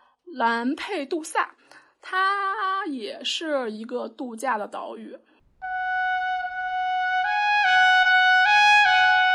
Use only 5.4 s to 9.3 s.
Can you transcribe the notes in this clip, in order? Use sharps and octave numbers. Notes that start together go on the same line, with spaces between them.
F#5
F#5
G#5
F#5
F#5
G#5
F#5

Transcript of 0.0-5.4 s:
兰佩杜萨。它也是一个度假的岛屿，